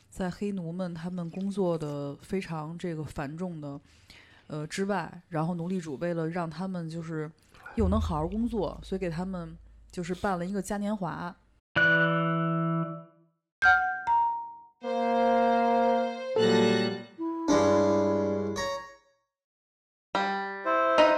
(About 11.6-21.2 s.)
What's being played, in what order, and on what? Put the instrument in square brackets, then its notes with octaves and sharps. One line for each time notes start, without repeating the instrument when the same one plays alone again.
[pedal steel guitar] E3 D5 F#6
[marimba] F#5 F6 G6
A#5
[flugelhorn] A#3 [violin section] C5
[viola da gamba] A#2 F#3 G3 [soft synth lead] A4 [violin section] A5 F#6 A#6
[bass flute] E4
[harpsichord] G2 G#3 C#4 [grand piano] D4
[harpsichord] C#5 A#5
[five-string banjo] G3
[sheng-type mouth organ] E4 C5
[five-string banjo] D#4 B4 D#5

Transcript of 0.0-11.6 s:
在黑奴们他们工作的非常这个繁重的呃之外，然后奴隶主为了让他们就是又能好好工作，所以给他们就是办了一个嘉年华。